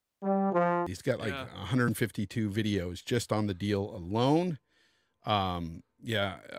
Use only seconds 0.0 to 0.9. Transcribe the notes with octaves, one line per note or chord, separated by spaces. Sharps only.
G3
F3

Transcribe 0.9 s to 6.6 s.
He's got like Yeah. 152 videos just on the deal alone. Um, yeah.